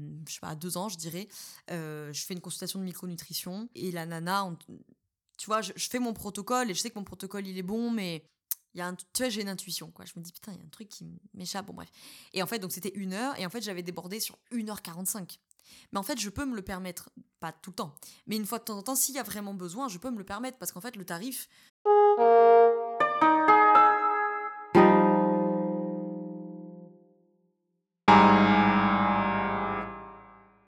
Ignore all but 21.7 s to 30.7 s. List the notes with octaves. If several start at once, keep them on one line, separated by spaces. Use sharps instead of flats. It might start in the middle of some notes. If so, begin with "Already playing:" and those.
G#4
A#3
D5
D#4
G#4
E6
F3 G3 D#4 D#5
A1 G#2 G3 G#5 A#5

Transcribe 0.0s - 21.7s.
je sais pas, deux ans, je dirais, euh, je fais une consultation de micronutrition et la nana, tu vois, je, fais mon protocole et je sais que mon protocole, il est bon, mais il y a un, tu vois, j'ai une intuition, quoi. Je me dis, putain, il y a un truc qui m'échappe, bon, bref. Et en fait, donc c'était une heure, et en fait, j'avais débordé sur 1h45. Mais en fait, je peux me le permettre, pas tout le temps, mais une fois de temps en temps, s'il y a vraiment besoin, je peux me le permettre parce qu'en fait, le tarif,